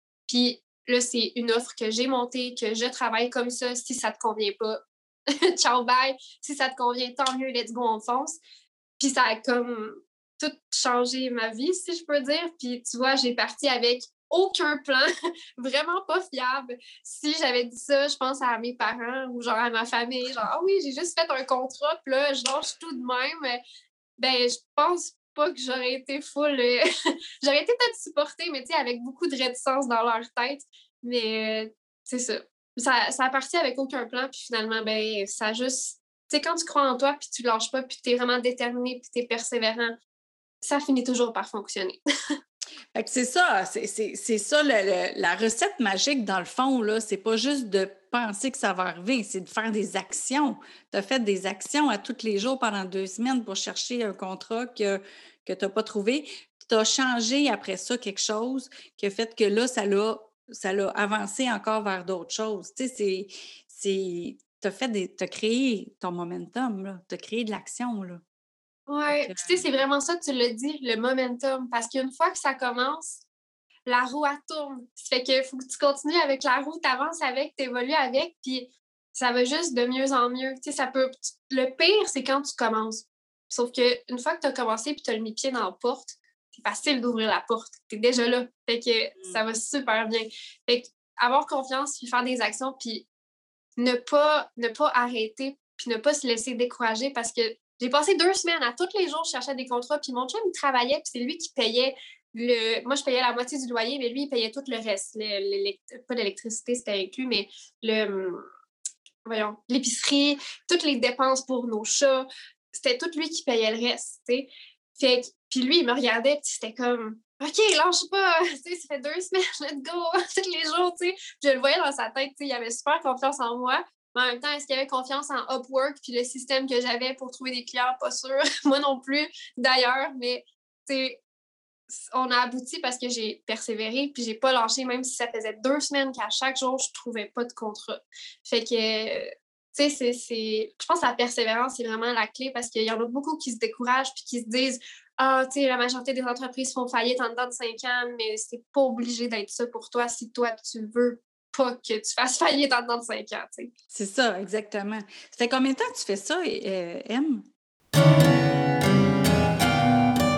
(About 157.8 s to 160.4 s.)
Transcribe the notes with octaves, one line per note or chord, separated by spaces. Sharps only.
D3 D#3 B3 C#4 D4 E4
C#3 B3
C#3 G3 C4
E2 A#2 G#3 B3 G#4
D2 A#2 B3 F5 G5
F#2 D5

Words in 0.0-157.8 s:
Puis là, c'est une offre que j'ai montée, que je travaille comme ça. Si ça ne te convient pas, ciao, bye. Si ça te convient, tant mieux, let's go, on fonce. Puis ça a comme tout changé ma vie, si je peux dire. Puis tu vois, j'ai parti avec aucun plan, vraiment pas fiable. Si j'avais dit ça, je pense à mes parents ou genre à ma famille, genre, ah oui, j'ai juste fait un contrat, puis là, je lâche tout de même. Ben, je pense pas que j'aurais été full. J'aurais été peut-être supportée, mais tu sais, avec beaucoup de réticence dans leur tête. Mais euh, c'est ça. ça. Ça a parti avec aucun plan, puis finalement, ben, ça juste. Tu sais, quand tu crois en toi, puis tu lâches pas, puis tu es vraiment déterminé, puis tu es persévérant, ça finit toujours par fonctionner. c'est ça, c'est ça la recette magique dans le fond, là. C'est pas juste de penser que ça va arriver, c'est de faire des actions. Tu as fait des actions à tous les jours pendant deux semaines pour chercher un contrat que, que tu n'as pas trouvé. Tu as changé après ça quelque chose qui a fait que là, ça l'a ça avancé encore vers d'autres choses. Tu sais, c'est. Tu as, as créé ton momentum, tu as créé de l'action. Oui, tu sais, c'est vraiment ça, tu l'as dit, le momentum. Parce qu'une fois que ça commence, la roue, elle tourne. Ça fait qu'il faut que tu continues avec la roue, tu avances avec, tu évolues avec, puis ça va juste de mieux en mieux. Tu sais, ça peut... Le pire, c'est quand tu commences. Sauf qu'une fois que tu as commencé puis tu as mis pied dans la porte, c'est facile d'ouvrir la porte. Tu es déjà là. Fait que ça mm. va super bien. Fait que avoir confiance, puis faire des actions, puis ne pas, ne pas arrêter, puis ne pas se laisser décourager parce que j'ai passé deux semaines à tous les jours, je cherchais des contrats, puis mon chum, il travaillait, puis c'est lui qui payait le... Moi, je payais la moitié du loyer, mais lui, il payait tout le reste. Pas l'électricité, c'était inclus, mais le... Voyons, l'épicerie, toutes les dépenses pour nos chats, c'était tout lui qui payait le reste. Fait puis lui, il me regardait, puis c'était comme... OK, lâche pas, tu sais, ça fait deux semaines, let's go, tous les jours, tu sais. Je le voyais dans sa tête, tu sais, il avait super confiance en moi. Mais en même temps, est-ce qu'il avait confiance en Upwork puis le système que j'avais pour trouver des clients? Pas sûr. Moi non plus, d'ailleurs. Mais on a abouti parce que j'ai persévéré puis j'ai pas lâché, même si ça faisait deux semaines qu'à chaque jour, je trouvais pas de contrat. Fait que, tu sais, c'est. Je pense que la persévérance, c'est vraiment la clé parce qu'il y en a beaucoup qui se découragent puis qui se disent Ah, tu sais, la majorité des entreprises font faillite en dedans de cinq ans, mais c'est pas obligé d'être ça pour toi si toi, tu veux pas que tu fasses faillite dans cinq ans. C'est ça, exactement. Ça fait combien de temps que tu fais ça, euh, M?